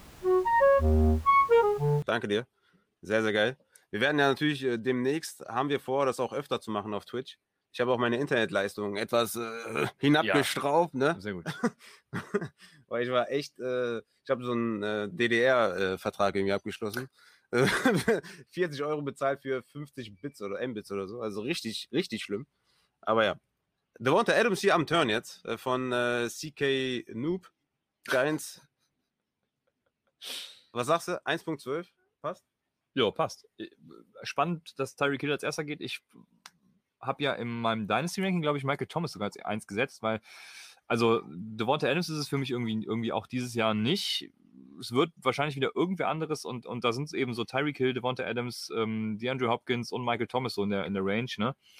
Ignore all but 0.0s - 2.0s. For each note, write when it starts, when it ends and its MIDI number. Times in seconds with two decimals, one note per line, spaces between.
0.24 0.38 66
0.45 0.59 82
0.61 0.78 73
0.80 1.14 39
1.27 1.41 85
1.50 1.61 70
1.62 1.72 68
1.78 1.96 50